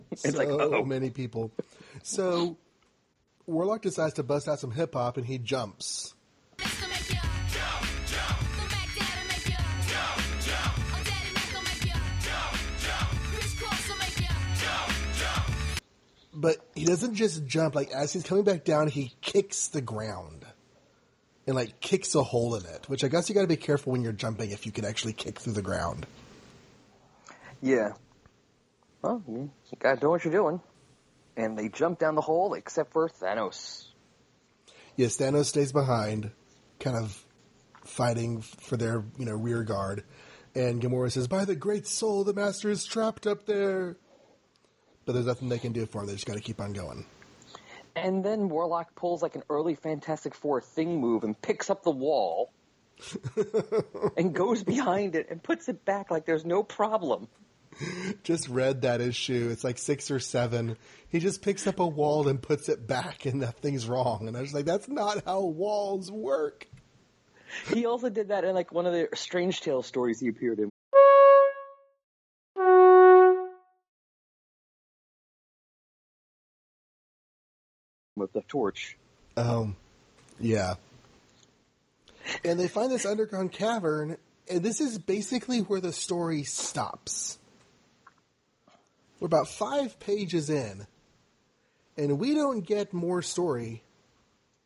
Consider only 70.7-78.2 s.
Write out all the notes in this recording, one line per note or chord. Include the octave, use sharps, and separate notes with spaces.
C#5
F#4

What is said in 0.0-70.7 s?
It's so like, oh, many people. So Warlock decides to bust out some hip hop, and he jumps. But he doesn't just jump. Like as he's coming back down, he kicks the ground and like kicks a hole in it. Which I guess you got to be careful when you're jumping if you can actually kick through the ground. yeah. Well, you gotta know what you're doing. And they jump down the hole except for Thanos. Yes, Thanos stays behind, kind of fighting for their you know rear guard. And Gamora says, "By the great soul, the Master is trapped up there." But there's nothing they can do for them. They just got to keep on going. And then Warlock pulls like an early Fantastic Four thing move and picks up the wall and goes behind it and puts it back like there's no problem. Just read that issue. It's like six or seven. He just picks up a wall and puts it back, and nothing's wrong. And I was like, "That's not how walls work." He also did that in like one of the Strange Tales stories he appeared in